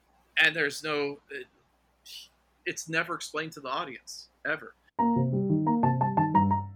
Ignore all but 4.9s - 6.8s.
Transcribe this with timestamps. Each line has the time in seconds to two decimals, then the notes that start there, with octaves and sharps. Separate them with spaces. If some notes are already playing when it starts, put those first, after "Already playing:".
4.99 A#3 A#5
5.16 C3
5.33 G3
5.50 D#3
5.66 A#3 A#5
5.83 C3 A5
6.01 G3 A5
6.17 D#3 A5
6.34 G2 A#5
6.51 A#5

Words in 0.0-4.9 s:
and there's no. It, it's never explained to the audience ever.